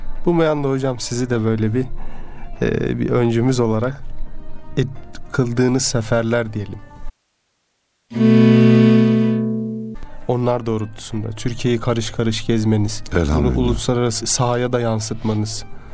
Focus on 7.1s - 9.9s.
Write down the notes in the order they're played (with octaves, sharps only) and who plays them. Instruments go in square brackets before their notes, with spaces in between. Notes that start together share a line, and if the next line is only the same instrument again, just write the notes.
[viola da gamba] B2 A3 B3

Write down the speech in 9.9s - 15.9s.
Onlar doğrultusunda Türkiye'yi karış karış gezmeniz, bunu uluslararası sahaya da yansıtmanız